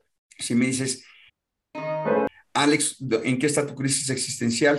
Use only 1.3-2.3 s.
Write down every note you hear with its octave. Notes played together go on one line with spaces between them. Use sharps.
D#3 D#4
C#3 A3 B4 C5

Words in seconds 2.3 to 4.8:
Alex, ¿en qué está tu crisis existencial?